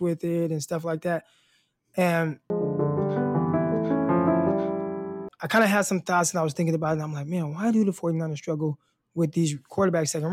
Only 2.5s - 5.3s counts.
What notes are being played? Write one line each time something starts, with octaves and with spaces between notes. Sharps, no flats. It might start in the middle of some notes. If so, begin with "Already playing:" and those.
Already playing: F3 G#3
D3
D3
G3
B3
E3
E4
A3
C#4
F3
E4
G3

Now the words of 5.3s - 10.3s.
I kind of had some thoughts and I was thinking about it. And I'm like, man, why do the 49ers struggle with these quarterbacks second